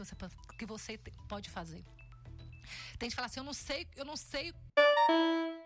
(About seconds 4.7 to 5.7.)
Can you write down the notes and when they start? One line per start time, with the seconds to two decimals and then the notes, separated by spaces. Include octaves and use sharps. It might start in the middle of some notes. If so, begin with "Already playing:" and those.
4.77 D5
4.97 A#5
5.09 E4